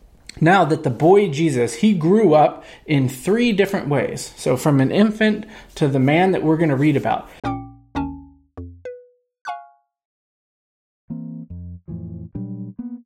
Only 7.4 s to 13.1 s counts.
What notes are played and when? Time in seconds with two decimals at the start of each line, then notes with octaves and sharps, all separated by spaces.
7.44 A1 A#2 C#4 G5 D6 C#7
7.95 A1 D#2 D#3 C#4 G#5 A5
8.57 F2
8.85 B4
9.45 F5 G#5 C#6 F6 F#6
11.10 E3 A#3 C4
11.50 F2
11.88 F2 A2 E3 F3
12.35 A#2 F#3 G3 D4
12.79 A#3 B3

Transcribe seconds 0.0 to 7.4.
now that the boy Jesus, he grew up in three different ways. So from an infant to the man that we're going to read about.